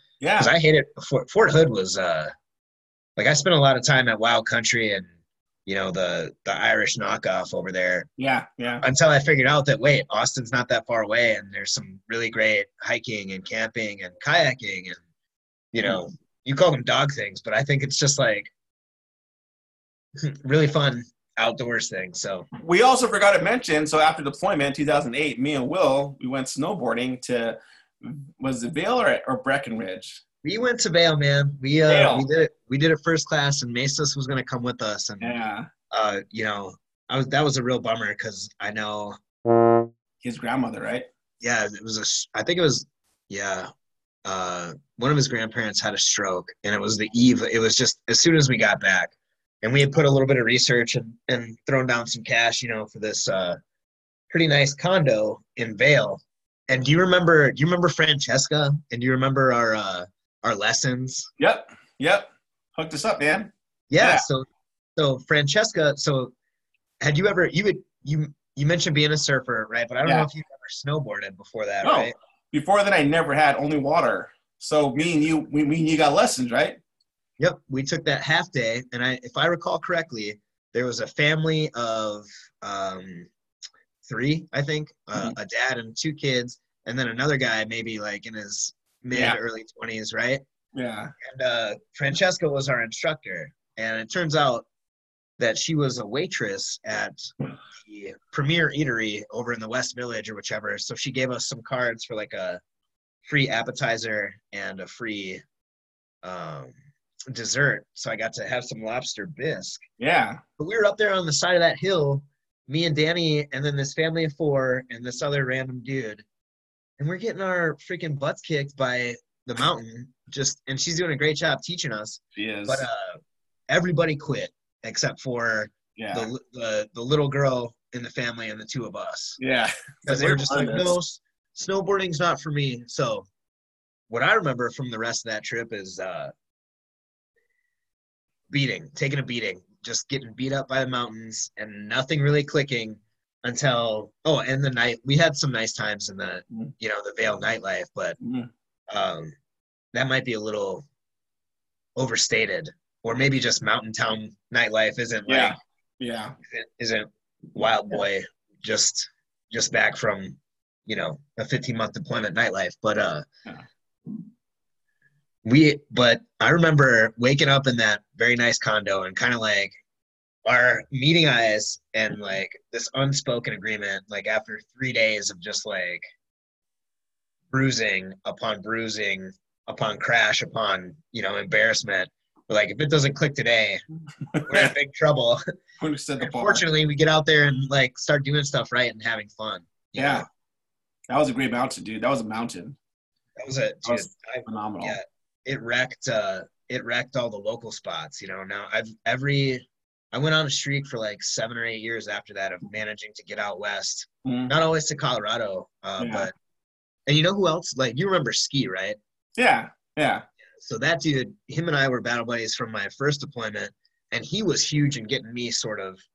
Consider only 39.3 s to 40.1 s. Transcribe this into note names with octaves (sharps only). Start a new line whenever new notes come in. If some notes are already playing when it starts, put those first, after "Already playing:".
A#2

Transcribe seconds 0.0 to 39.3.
Yeah. Because I hated Fort, Fort Hood was uh, like I spent a lot of time at Wild Country and you know the the Irish knockoff over there. Yeah, yeah. Until I figured out that wait, Austin's not that far away, and there's some really great hiking and camping and kayaking, and you know, you call them dog things, but I think it's just like really fun outdoors thing. So we also forgot to mention. So after deployment, 2008, me and Will we went snowboarding to was it Vail or, or Breckenridge? We went to Vail, man. We uh Vail. we did it. We did it first class, and Masos was gonna come with us, and yeah, uh, you know, I was that was a real bummer because I know